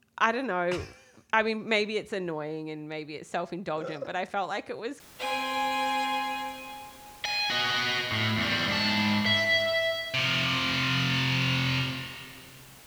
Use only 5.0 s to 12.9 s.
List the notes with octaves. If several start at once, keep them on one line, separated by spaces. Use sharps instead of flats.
C4 G#5
G#5
F#4 D#5
A2
E2 G3
G#2 A5
E5
C3 F3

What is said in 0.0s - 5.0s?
I don't know. I mean, maybe it's annoying and maybe it's self-indulgent, but I felt like it was